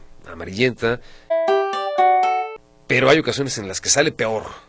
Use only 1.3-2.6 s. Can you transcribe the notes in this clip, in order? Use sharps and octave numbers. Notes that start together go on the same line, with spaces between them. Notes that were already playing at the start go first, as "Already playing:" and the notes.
Already playing: E4
G4
D5
F#4
A4